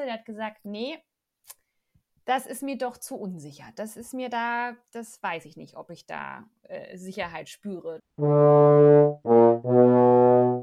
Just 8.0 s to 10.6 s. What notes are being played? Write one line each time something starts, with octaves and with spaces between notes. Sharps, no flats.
D3
A#2
B2